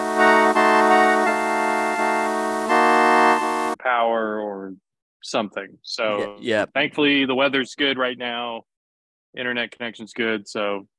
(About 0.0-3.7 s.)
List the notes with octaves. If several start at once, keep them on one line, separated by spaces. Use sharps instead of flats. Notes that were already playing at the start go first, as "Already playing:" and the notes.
Already playing: A3 D#4 F#4
F#5 A#5
A3 D#4 F#4 A5 C6
F#5 A#5
A3 D#4 F#4 F5 A5
A3 D#4 F#4
A#3 D#4 F#4 A5 C6
A#3 D#4 F#4